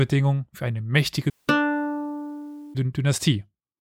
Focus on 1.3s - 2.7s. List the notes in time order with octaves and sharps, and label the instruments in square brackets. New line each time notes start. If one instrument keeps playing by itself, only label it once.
[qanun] D4